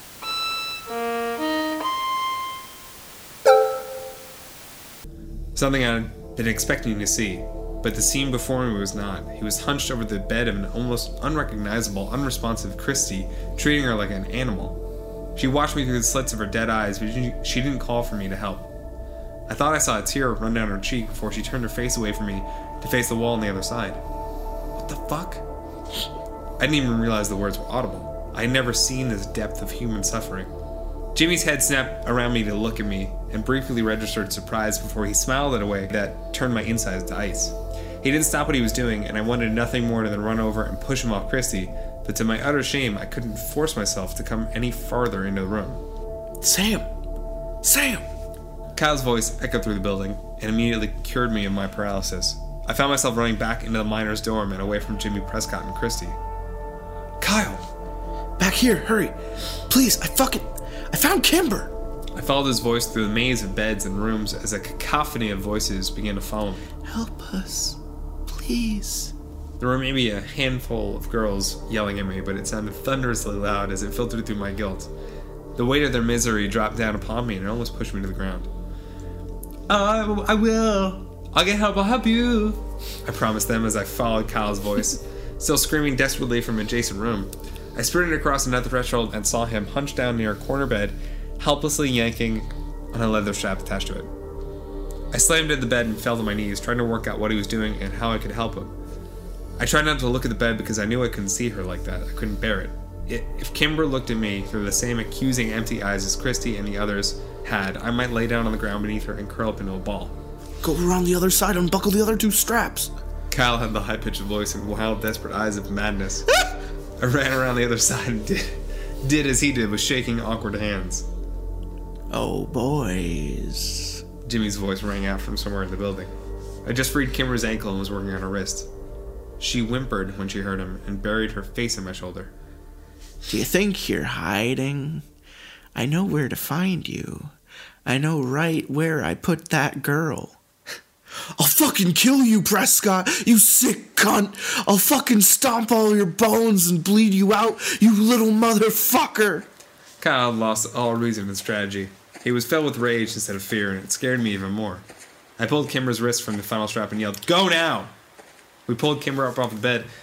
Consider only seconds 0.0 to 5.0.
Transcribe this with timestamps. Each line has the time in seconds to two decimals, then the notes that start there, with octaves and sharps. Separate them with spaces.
0.23 E6
0.86 A#3
1.39 D#4
1.83 C6
3.46 A4 C5 G5 E6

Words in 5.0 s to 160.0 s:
Something I'd been expecting to see, but the scene before me was not. He was hunched over the bed of an almost unrecognizable, unresponsive Christie, treating her like an animal. She watched me through the slits of her dead eyes, but she- didn't call for me to help. I thought I saw a tear run down her cheek before she turned her face away from me to face the wall on the other side. What the fuck? I didn't even realize the words were audible. I had never seen this depth of human suffering. Jimmy's head snapped around me to look at me and briefly registered surprise before he smiled in a way that turned my insides to ice. He didn't stop what he was doing, and I wanted nothing more than run over and push him off Christy, but to my utter shame, I couldn't force myself to come any farther into the room. Sam! Sam! Kyle's voice echoed through the building and immediately cured me of my paralysis. I found myself running back into the miner's dorm and away from Jimmy Prescott and Christy. Kyle! Back here, hurry! Please, I fucking. I found Kimber! I followed his voice through the maze of beds and rooms as a cacophony of voices began to follow me. Help us. Please. There were maybe a handful of girls yelling at me, but it sounded thunderously loud as it filtered through my guilt. The weight of their misery dropped down upon me and it almost pushed me to the ground. Oh, I, I will. I'll get help. I'll help you. I promised them as I followed Kyle's voice, still screaming desperately from an adjacent room. I sprinted across another threshold and saw him hunched down near a corner bed, helplessly yanking on a leather strap attached to it. I slammed into the bed and fell to my knees, trying to work out what he was doing and how I could help him. I tried not to look at the bed because I knew I couldn't see her like that. I couldn't bear it. I- If Kimber looked at me through the same accusing, empty eyes as Christy and the others had, I might lay down on the ground beneath her and curl up into a ball. Go around the other side and buckle the other two straps. Kyle had the high pitched voice and wild, desperate eyes of madness. I ran around the other side and did, did as he did with shaking, awkward hands. Oh, boys. Jimmy's voice rang out from somewhere in the building. I just freed Kimber's ankle and was working on her wrist. She whimpered when she heard him and buried her face in my shoulder. Do you think you're hiding? I know where to find you. I know right where I put that girl. I'll fucking kill you, Prescott, you sick cunt. I'll fucking stomp all your bones and bleed you out, you little motherfucker. Kyle had lost all reason and strategy. He was filled with rage instead of fear, and it scared me even more. I pulled Kimber's wrist from the final strap and yelled, Go now! We pulled Kimber up off the bed